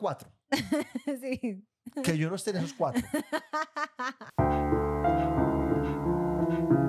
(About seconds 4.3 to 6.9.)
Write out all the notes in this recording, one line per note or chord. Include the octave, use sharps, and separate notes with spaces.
D2 G5
D3
E3 F5
C#2
D3
F3
E3
C#3